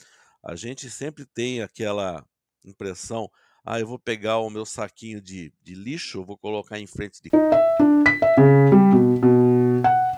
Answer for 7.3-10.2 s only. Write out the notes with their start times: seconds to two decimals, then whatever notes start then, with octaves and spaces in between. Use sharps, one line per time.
7.33 D#4
7.52 E5
7.80 D4
8.06 B6
8.22 E5
8.37 C#3
8.72 G3
8.92 B2
9.22 B2
9.84 F#5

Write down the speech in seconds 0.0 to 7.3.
A gente sempre tem aquela impressão, ah, eu vou pegar o meu saquinho de, de lixo, vou colocar em frente de